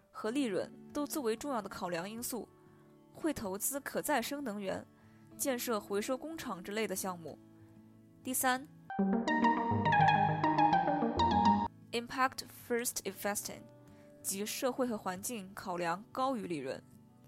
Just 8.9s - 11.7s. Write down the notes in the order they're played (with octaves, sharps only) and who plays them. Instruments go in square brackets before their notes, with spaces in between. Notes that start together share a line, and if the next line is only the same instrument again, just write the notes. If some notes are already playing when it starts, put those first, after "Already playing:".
Already playing: [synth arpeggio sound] G5
G3
A#3
D#4 A#5
A#3 A#5
A#3
G#2
D#3 A#5
G#5
D#3 G5
G#5
G#3
D#3
D#4 A#5
D#3 G#5
F3 G5
D4
A#3
F2 A#5
G2 G#5
G#3 A#5